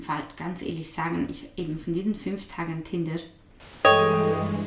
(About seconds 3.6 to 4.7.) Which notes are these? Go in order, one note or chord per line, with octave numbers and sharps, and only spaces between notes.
G2 E3 G#3 A4 C#5 D#5 G5 D#6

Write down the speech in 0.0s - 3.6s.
Fall ganz ehrlich sagen, ich eben von diesen fünf Tagen Tinder